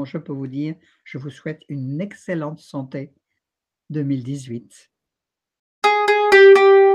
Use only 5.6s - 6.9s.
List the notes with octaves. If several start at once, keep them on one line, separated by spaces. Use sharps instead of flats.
G#4
G#4
G4
G4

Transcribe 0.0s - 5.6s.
je peux vous dire, je vous souhaite une excellente santé 2018.